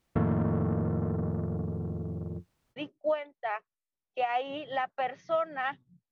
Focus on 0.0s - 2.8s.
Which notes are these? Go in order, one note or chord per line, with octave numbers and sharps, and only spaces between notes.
F2 A2 D#3 A#3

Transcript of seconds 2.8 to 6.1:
di cuenta que ahí la persona